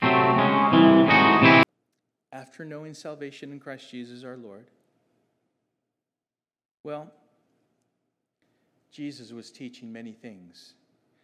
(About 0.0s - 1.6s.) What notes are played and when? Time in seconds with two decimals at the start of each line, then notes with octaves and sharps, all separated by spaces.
0.02 C3 F#3 A3 C4
0.37 C#3 G#3 C#4
0.72 C2 C3 E3
1.07 A2 G#3 D#4 F#4
1.42 C3 E3 C4 E4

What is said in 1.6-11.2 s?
after knowing salvation in Christ Jesus our Lord. Well, Jesus was teaching many things,